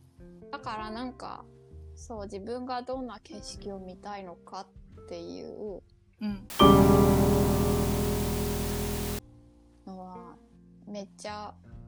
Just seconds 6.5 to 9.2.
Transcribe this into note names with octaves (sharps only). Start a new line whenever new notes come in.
E1 C#3 G3 D6 G7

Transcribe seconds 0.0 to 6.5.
だからなんかそう自分がどんな景色を見たいのかっていう